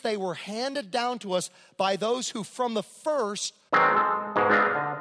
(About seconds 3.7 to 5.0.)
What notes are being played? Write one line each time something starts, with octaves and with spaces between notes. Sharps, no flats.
B2 D#3 F#3 G#3 C4
G#3 A4
G#2 B2 G#3
B3 C4 D4 D#5 F5
D3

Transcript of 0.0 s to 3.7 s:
they were handed down to us by those who from the first